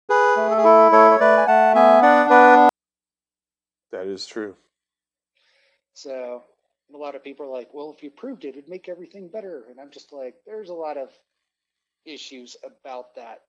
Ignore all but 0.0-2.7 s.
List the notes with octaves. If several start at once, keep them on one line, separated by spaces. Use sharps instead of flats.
G#4 B4
A3
A4
G#4
E4 A4
A3 A4 C#5
C#5
A3 B4 D5
G#5
A3 F#5 A5
B3 E5 G#5
D4 D5 F#5
B3 B4 D5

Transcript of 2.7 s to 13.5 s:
That is true. So a lot of people are like, well, if you proved it, it'd make everything better. And I'm just like, there's a lot of issues about that.